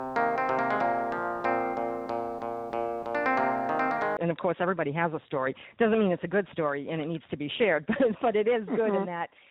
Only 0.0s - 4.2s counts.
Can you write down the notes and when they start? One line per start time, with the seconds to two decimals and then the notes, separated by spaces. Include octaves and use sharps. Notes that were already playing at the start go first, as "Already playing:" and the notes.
Already playing: C3
0.16 D#3 A#3
0.38 C4
0.49 C3
0.59 A#3
0.70 G#3
0.80 A#2 A#3
1.12 F3
1.44 A#2 C4
1.77 A#2
2.09 A#2
2.42 A#2
2.73 A#2
3.06 A#2
3.15 D4
3.26 C4
3.37 C3 A#3
3.69 D#3
3.79 C4
3.91 A#3
4.01 D#3 G#3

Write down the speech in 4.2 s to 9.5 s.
And of course, everybody has a story. Doesn't mean it's a good story and it needs to be shared, but but it is good mm-hmm. in that